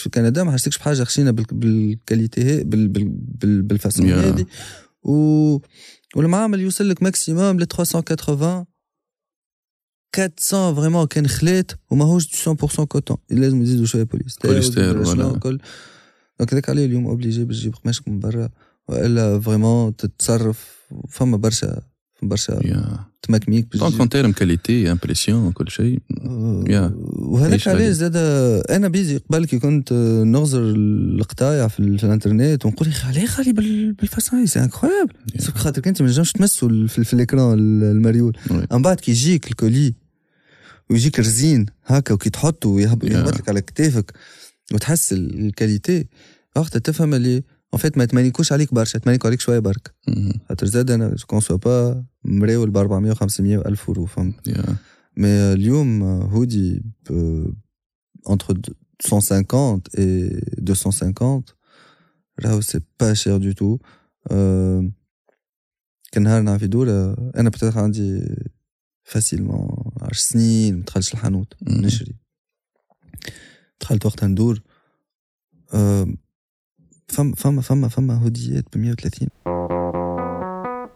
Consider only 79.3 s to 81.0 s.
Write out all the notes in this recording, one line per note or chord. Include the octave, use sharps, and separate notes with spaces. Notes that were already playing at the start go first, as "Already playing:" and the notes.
F2
F2
F2
B3
F#3
B3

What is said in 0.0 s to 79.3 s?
في كندا ما حاجتكش بحاجة خشينا بال- بال qualité بال بال بال بال façon. هذه. و والمعامل يوصل لك maximum ل 380 400 vraiment كان خلات وماهوش 100% coton لازم يزيدوا شوية polyester polyester، ويزيدوا شنو ولا. وكل donc هذاك عليه اليوم obligé باش تجيب قماشك من برا والا vraiment تتصرف فما برشا برشا يا تمكميك باش donc تجيب. en termes qualité impression كل شيء يا. وهذاك عيش علاش لذيذ. زاد أنا bizarre قبل كي كنت نغزر القطايع في, ال- في الانترنت ونقول يا أخي عليه غالي بال- بال façon c'est incroyable يا. خاطر انت ما تنجمش تمسوا ال- في, في ال écran ال- المريول oui. من بعد كي يجيك ال colis ويجيك رزين هكا وكي تحطه ويهب- يا. يهبط لك على كتافك وتحس ال- ال qualité وقتها تفهم اللي en fait ما يتمانيكوش عليك برشا يتمانيكو عليك شوية برك. خاطر زاد أنا je conçois با مراول ب 400 و 500 و 1000 اورو فهمت mais اليوم hoodie entre 150 et 250 راهو c'est pas cher du tout كان نهار نعرف يدور آه، أنا بتاعت عندي facilement 10 سنين ما دخلتش الحانوت. نشري. دخلت وقتها ندور فما فما فما فما هوديات ب 130